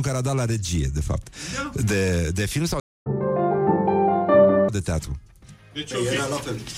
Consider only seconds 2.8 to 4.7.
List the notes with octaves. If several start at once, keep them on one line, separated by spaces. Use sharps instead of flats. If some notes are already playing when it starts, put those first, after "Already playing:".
D2 D3 G3 A4
C5
F4 F5
G4 G5
G2 F3 A4 A5
G4 G5
F4 F5
G2 G3 D4 D5
D4 D5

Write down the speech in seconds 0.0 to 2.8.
care a dat la regie, de fapt. De, de film sau